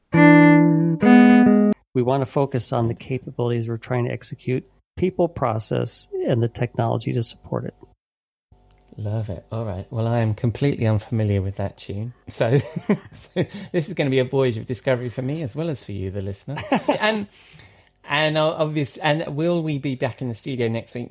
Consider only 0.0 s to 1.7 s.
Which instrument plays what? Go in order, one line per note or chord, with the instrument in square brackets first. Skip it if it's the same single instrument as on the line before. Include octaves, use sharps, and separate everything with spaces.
[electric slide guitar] E3 [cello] D4
[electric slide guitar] G#3 [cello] B3
[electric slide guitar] G#3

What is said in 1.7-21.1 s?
we want to focus on the capabilities we're trying to execute, people, process, and the technology to support it. Love it. All right. Well, I am completely unfamiliar with that tune. So, so this is going to be a voyage of discovery for me as well as for you, the listener. and and obviously, and will we be back in the studio next week,